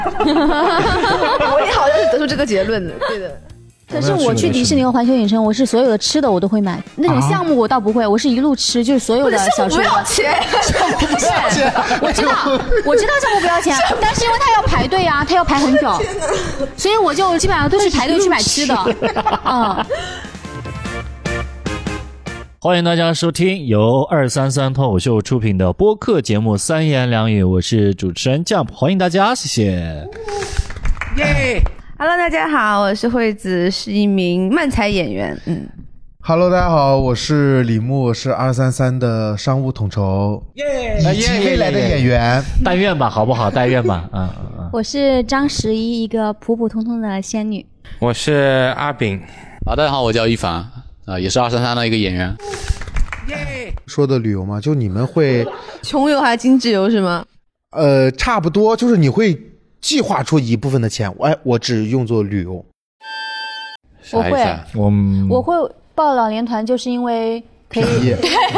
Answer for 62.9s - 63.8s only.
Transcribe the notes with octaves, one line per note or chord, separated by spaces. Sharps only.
A5 G6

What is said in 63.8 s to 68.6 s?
啥意思啊？我们我会报老年团，就是因为可以。